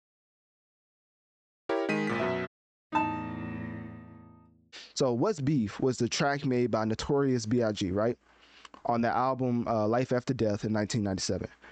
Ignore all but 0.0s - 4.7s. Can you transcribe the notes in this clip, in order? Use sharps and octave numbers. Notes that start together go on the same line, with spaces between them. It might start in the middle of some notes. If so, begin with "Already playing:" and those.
E4 G4 A#4 C#5
D#3 G#3 B6 D#7
G#1 A#2 B6
F#2 B2 E5
E2 A2 D#4 A5